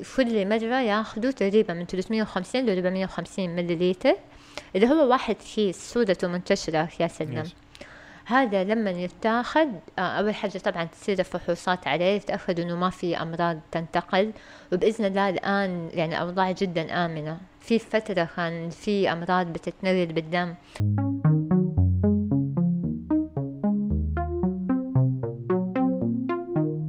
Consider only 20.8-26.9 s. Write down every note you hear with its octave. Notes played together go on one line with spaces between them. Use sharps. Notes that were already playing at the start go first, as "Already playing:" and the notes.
Already playing: G#2
C#4
D#3
F#3
F#2
G#3
C#3
F3
D#2
D#4
C#3
G#3
D#2
F4
F#3
C4
C3
A#2
F#3
C4
A#2
F4
D#3